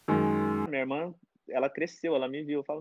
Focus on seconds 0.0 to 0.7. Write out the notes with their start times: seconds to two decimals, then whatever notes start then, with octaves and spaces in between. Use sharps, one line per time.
0.08 F#2 D#3 G#3